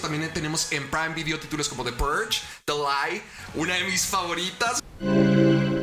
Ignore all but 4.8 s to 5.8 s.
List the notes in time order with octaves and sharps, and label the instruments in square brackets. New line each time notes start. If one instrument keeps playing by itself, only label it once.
[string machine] C#3 G3 E4 C5 F#6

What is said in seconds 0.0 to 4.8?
también tenemos en Prime Video títulos como The Purge, The Lie, una de mis favoritas